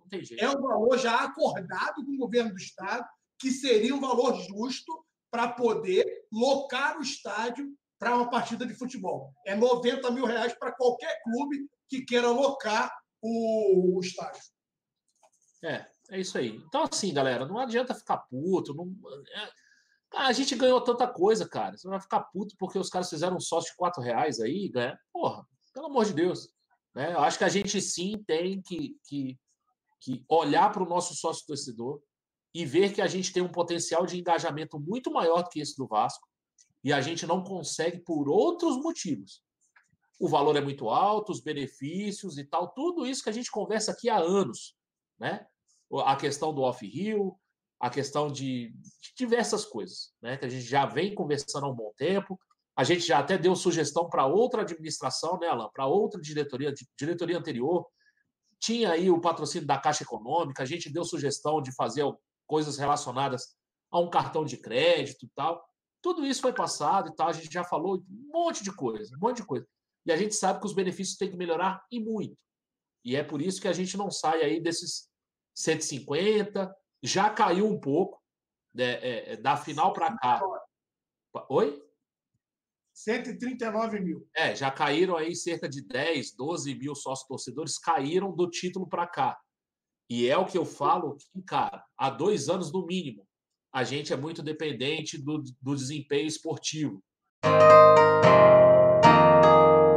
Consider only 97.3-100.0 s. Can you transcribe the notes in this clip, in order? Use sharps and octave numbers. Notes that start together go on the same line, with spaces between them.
G#2 D#3 C4
D#5
C5
A#4
F2 C3 G#3 C4
F2 D#3 A#3 A#4
G#4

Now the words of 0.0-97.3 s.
Não tem jeito. é um valor já acordado com o governo do Estado, que seria um valor justo para poder locar o estádio para uma partida de futebol. É 90 mil reais para qualquer clube que queira locar o, o estádio. É, é isso aí. Então, assim, galera, não adianta ficar puto. Não... é- A gente ganhou tanta coisa, cara. Você não vai ficar puto porque os caras fizeram um sócio de 4 reais aí, ganha. Porra, pelo amor de Deus. Né? Eu acho que a gente sim tem que, que, que olhar para o nosso sócio torcedor e ver que a gente tem um potencial de engajamento muito maior do que esse do Vasco e a gente não consegue por outros motivos. O valor é muito alto, os benefícios e tal, tudo isso que a gente conversa aqui há anos, né? A questão do off-rio, a questão de, de diversas coisas, né? Que a gente já vem conversando há um bom tempo. A gente já até deu sugestão para outra administração, né, Alan? Para outra diretoria, diretoria anterior. Tinha aí o patrocínio da Caixa Econômica, a gente deu sugestão de fazer coisas relacionadas a um cartão de crédito e tal. Tudo isso foi passado e tal, a gente já falou um monte de coisa, um monte de coisa. E a gente sabe que os benefícios têm que melhorar e muito. E é por isso que a gente não sai aí desses 150, já caiu um pouco né, é, é, da final para cá. Oi? 139 mil. É, já caíram aí cerca de 10, 12 mil sócios torcedores, caíram do título para cá. E é o que eu falo que, cara, há dois anos no mínimo, a gente é muito dependente do, do desempenho esportivo.